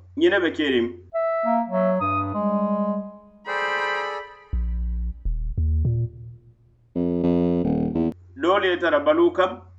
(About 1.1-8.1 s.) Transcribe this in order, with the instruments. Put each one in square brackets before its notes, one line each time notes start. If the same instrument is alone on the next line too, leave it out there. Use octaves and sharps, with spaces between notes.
[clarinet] E5
[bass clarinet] A#3
[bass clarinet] F#3 [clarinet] E5
[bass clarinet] G2 [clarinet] D#6
[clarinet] G3 [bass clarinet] G#3
[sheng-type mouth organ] G#4 A4 D5 [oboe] C5 [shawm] G5 [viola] B5
[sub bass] A#1
D#1
D#2
A#2
[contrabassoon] F2
F2
D#1
E2